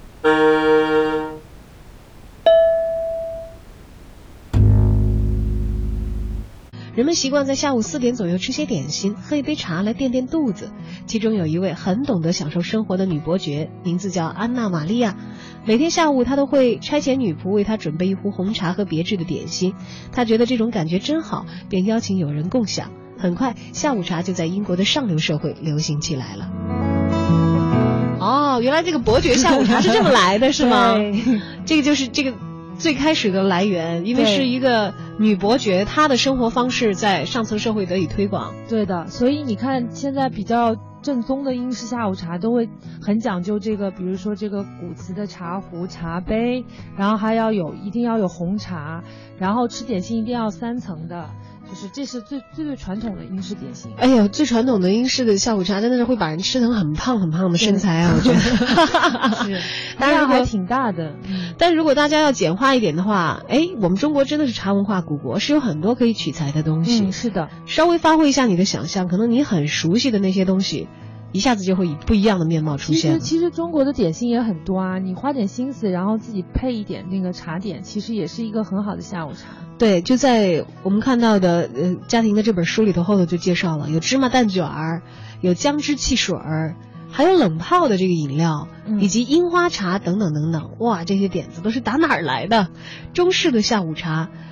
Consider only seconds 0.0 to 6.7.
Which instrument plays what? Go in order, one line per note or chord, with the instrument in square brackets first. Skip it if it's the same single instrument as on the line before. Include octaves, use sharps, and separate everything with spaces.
[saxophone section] D#3 A#4
[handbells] E5
[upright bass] G#1 D2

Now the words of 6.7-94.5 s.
人们习惯在下午四点左右吃些点心，喝一杯茶来垫垫肚子。其中有一位很懂得享受生活的女伯爵，名字叫安娜·玛利亚。每天下午，她都会差遣女仆为她准备一壶红茶和别致的点心。她觉得这种感觉真好，便邀请友人共享。很快，下午茶就在英国的上流社会流行起来了。哦，原来这个伯爵下午茶是这么来的，是吗？这个就是这个最开始的来源，因为是一个女伯爵，她的生活方式在上层社会得以推广。对的，所以你看现在比较。正宗的英式下午茶都会很讲究这个，比如说这个古瓷的茶壶、茶杯，然后还要有一定要有红茶，然后吃点心一定要三层的，就是这是最最最传统的英式点心。哎呀，最传统的英式的下午茶真的是会把人吃成很胖很胖的身材啊！我觉得是，当然如果还挺大的。嗯但如果大家要简化一点的话，哎，我们中国真的是茶文化古国，是有很多可以取材的东西。嗯，是的，稍微发挥一下你的想象，可能你很熟悉的那些东西，一下子就会以不一样的面貌出其实现。其实中国的点心也很多啊，你花点心思，然后自己配一点那个茶点，其实也是一个很好的下午茶。对，就在我们看到的呃家庭的这本书里头，后头就介绍了有芝麻蛋卷儿，有姜汁汽水儿，还有冷泡的这个饮料，嗯以及樱花茶等等等等。哇，这些点子都是打哪儿来的？中式的下午茶，